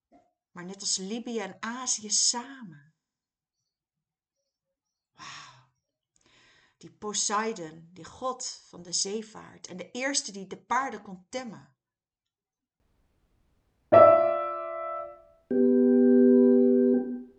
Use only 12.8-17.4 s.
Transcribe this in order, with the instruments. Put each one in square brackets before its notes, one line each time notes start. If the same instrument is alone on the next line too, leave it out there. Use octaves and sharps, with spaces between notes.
[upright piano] F4 D5 E5
[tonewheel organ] B3 G4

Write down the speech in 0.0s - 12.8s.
maar net als Libië en Azië samen. Wauw. Die Poseidon, die god van de zeevaart en de eerste die de paarden kon temmen.